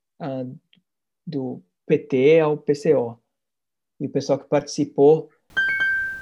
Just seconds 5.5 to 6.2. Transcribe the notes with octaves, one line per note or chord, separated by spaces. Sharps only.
G6
C#7
G6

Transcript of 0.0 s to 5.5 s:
uh, do PT ao PCO. E o pessoal que participou